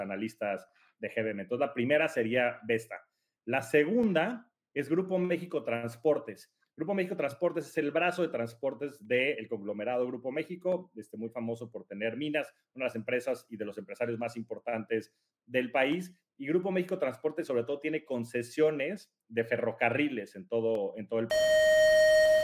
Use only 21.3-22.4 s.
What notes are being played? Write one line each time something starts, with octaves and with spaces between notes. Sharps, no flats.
D#5